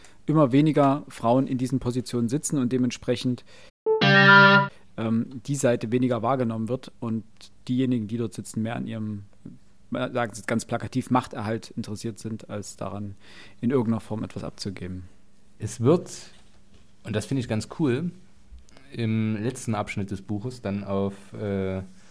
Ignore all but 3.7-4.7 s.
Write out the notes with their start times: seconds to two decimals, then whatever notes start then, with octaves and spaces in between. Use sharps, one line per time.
3.86 A4
4.02 C#3 G3 F5
4.14 A#6
4.27 B5 F6